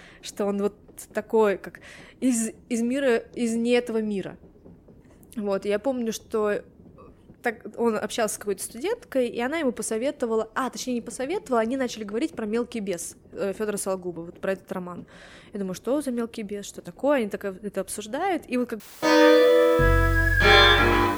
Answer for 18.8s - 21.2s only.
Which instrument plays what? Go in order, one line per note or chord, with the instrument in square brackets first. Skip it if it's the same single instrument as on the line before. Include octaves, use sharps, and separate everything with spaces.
[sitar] B3 [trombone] D#4 [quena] D5
[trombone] E4 [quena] D5
[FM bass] F#1 [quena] G#6
[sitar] A#2 G3 G#3
[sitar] G2 [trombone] A#2